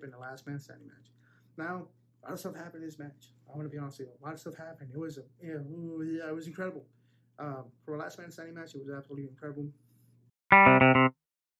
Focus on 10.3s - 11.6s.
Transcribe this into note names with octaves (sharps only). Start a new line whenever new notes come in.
G3
C3
C3
C3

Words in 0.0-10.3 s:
in the last man standing match. Now, a lot of stuff happened in this match. I want to be honest with you. A lot of stuff happened. It was a yeah, it was incredible. Um, for a last man standing match, it was absolutely incredible.